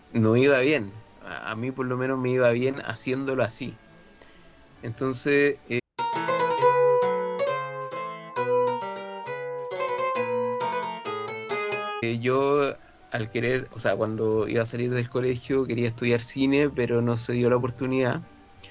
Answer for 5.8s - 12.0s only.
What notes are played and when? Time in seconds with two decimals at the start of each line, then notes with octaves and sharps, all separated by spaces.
5.99 A#4
6.13 E3 A3
6.28 C5
6.39 B4
6.50 A#4
6.58 C#3 B4
7.02 F#3 A3
7.39 C#5
7.47 C#3 C5
7.91 E3 A3 C5
8.36 B2 B4
8.67 A#4
8.81 G3
8.96 A#4
9.26 C#3 B4
9.71 F#3 C#5
9.75 A3 C5
9.88 B4
9.98 C5
10.15 A#2 B4
10.60 F3 A3 A#4
10.72 B4
10.83 A#4
11.05 A2 G#4
11.28 A4
11.49 E3 G#3 G#4
11.72 G#4